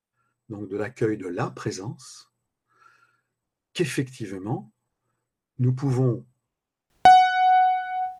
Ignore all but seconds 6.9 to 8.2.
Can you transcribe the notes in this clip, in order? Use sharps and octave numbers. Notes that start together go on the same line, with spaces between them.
F#5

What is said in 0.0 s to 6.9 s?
donc de l'accueil de la présence, qu'effectivement, nous pouvons